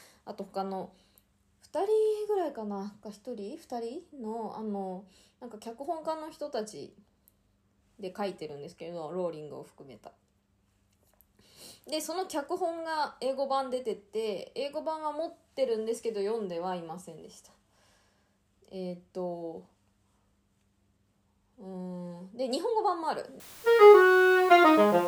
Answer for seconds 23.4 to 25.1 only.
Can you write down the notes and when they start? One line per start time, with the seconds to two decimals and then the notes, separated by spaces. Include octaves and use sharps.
23.65 A#4
23.79 G#4
23.94 F#4
24.49 F4
24.63 D#4
24.78 G#3
24.92 F3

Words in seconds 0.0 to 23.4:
あと他の、二人ぐらいかな？か一人？二人の、あの、なんか脚本家の人たちで書いてるんですけど、ローリングを含めた。で、その脚本が英語版出てて、英語版は持ってるんですけど、読んではいませんでした。えーっと、うん。で、日本語版もある。